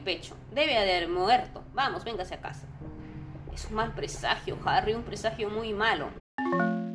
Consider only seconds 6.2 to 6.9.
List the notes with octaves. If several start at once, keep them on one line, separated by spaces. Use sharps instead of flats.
C4
F4
F3
A3